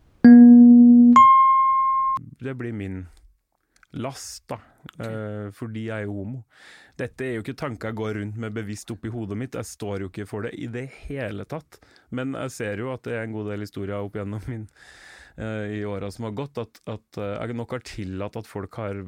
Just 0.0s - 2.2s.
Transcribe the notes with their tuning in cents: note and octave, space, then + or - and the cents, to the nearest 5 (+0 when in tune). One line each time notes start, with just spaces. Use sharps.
B3 -45
C6 +30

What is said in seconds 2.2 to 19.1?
det blir min last, da, okay. uh, fordi jeg er homo. Dette er jo ikke tanker jeg går rundt med bevisst oppi hodet mitt, jeg står jo ikke for det i det hele tatt. Men jeg ser jo at det er en god del historier opp gjennom min uh, i åra som har gått, at, at uh, jeg nok har tillatt at folk har